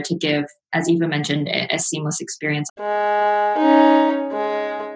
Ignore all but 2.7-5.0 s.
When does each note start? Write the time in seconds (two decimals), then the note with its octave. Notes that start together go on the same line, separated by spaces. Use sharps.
2.80 G#3
3.58 C#4 D#4
4.32 G#3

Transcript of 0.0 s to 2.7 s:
to give, as Aoife mentioned, a seamless experience